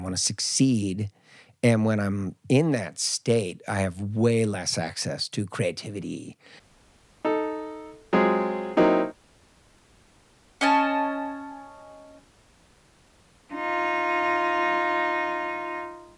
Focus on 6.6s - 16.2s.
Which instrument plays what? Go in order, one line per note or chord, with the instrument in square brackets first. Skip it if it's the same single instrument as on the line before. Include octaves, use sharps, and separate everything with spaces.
[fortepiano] D#4 A4
F#3 G#3 C4 F4 G#4
F#3 A#3 C4 D#4 E4
[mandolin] C#4 D#5 G#5 A5
[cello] D#4 F4